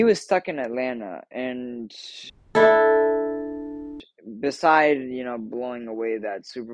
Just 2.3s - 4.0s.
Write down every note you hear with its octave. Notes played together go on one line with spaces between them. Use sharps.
D4 E4 A4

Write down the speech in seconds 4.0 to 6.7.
beside you know blowing away that Super